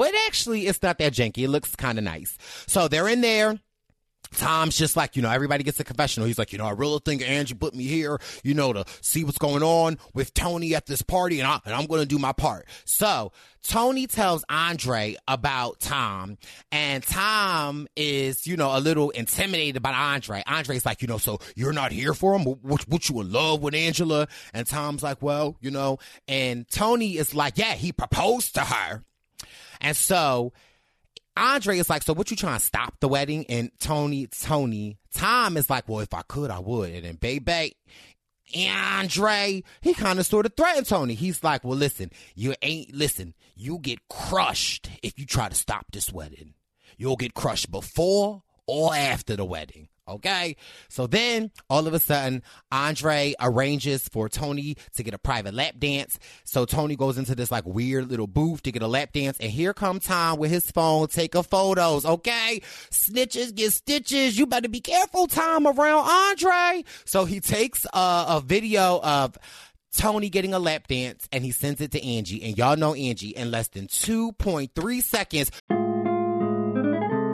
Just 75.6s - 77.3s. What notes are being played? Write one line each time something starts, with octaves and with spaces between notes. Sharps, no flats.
A2 G#3 F4
F4
A2 G#3
C4
D4
E4
G#4
C3 G#3 A4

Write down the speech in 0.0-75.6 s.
But actually, it's not that janky. It looks kind of nice. So they're in there. Tom's just like, you know, everybody gets a confessional. He's like, you know, I really think Angie put me here, you know, to see what's going on with Tony at this party and, I, and I'm going to do my part. So Tony tells Andre about Tom and Tom is, you know, a little intimidated by Andre. Andre's like, you know, so you're not here for him? What, what you in love with Angela? And Tom's like, well, you know, and Tony is like, yeah, he proposed to her. And so Andre is like, so what you trying to stop the wedding? And Tony, Tony, Tom is like, well, if I could, I would. And then baby, Andre, he kind of sort of threatened Tony. He's like, well, listen, you ain't, listen, you get crushed if you try to stop this wedding. You'll get crushed before or after the wedding. Okay. So then all of a sudden, Andre arranges for Tony to get a private lap dance. So Tony goes into this like weird little booth to get a lap dance. And here come Tom with his phone taking photos. Okay. Snitches get stitches. You better be careful, Tom, around Andre. So he takes a, a video of Tony getting a lap dance and he sends it to Angie. And y'all know Angie in less than 2.3 seconds.